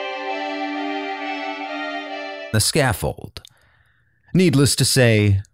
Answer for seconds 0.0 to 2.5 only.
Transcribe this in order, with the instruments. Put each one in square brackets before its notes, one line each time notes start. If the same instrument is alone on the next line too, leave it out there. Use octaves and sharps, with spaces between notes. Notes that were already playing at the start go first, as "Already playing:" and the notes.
Already playing: [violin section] D4 G4 C5 D5
D5 E5
D#5 F5
E5 F#5
D#5 F5
D5 E5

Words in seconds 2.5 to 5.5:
the scaffold. Needless to say,